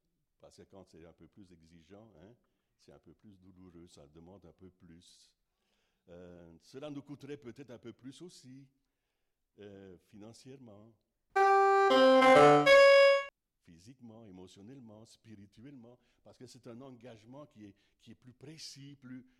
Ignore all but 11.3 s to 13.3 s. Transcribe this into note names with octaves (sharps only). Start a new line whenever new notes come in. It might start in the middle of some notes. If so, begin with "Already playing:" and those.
G4
C4
C4
D3
C#5